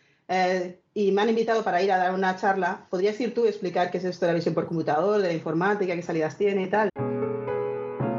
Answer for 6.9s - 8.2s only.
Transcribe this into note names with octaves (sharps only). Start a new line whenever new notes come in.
B2 G#3 C#4 G#4
A4
G#4 B4
B2 F#3 A3 C#4 F4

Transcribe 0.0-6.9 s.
eh, y me han invitado para ir a dar una charla. ¿Podrías ir tú y explicar qué es esto de la visión por computador, de la informática, qué salidas tiene y tal?